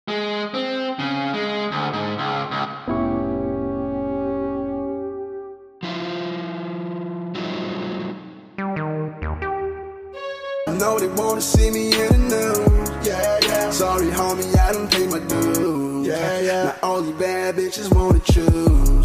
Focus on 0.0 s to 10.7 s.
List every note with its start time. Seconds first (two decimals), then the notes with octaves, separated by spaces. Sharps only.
0.08 G#3
0.54 C4
0.99 C#3
1.34 G#3
1.71 D2
1.93 G#2
2.18 C#2
2.51 C#2
2.88 F1 A2 B3 C#4 E4 G4 C#6
5.83 F3 E4 F4
7.35 F#3 G3 A3 C4 D#4 F4
8.58 G3
8.76 D#3
9.22 D#2
9.42 G4
10.15 C#5